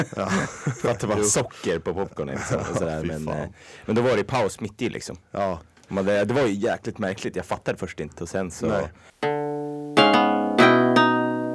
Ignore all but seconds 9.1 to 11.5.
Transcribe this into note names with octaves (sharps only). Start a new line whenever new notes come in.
D3
G#2 C#4 F5
B3
B2 E4 D#5 G5
D#4